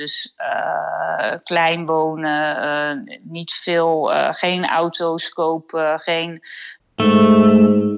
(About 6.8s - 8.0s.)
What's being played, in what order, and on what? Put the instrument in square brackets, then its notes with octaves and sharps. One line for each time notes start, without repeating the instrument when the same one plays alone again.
[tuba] G#2 [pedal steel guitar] A3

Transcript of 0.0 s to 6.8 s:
Dus uh, klein wonen, uh, niet veel, geen auto's kopen, geen,